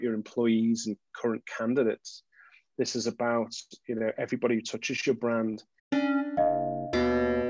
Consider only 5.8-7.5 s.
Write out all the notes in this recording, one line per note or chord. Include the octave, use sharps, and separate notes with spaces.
C#4 D4
F#1 D#5 F5
D#2 B2 D6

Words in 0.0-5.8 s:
your employees and current candidates. This is about you know everybody who touches your brand,